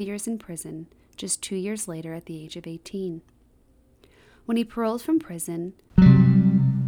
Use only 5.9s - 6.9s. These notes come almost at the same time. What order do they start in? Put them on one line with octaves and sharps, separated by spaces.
F#3 G3 C3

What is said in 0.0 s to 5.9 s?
years in prison just two years later at the age of 18. When he paroled from prison,